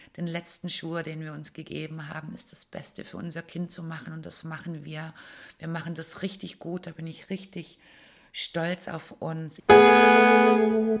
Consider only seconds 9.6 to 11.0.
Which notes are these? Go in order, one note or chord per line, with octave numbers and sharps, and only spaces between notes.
A3 B3 G#4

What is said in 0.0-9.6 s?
Den letzten Schwur, den wir uns gegeben haben, ist das Beste für unser Kind zu machen und das machen wir. Wir machen das richtig gut, da bin ich richtig stolz auf uns.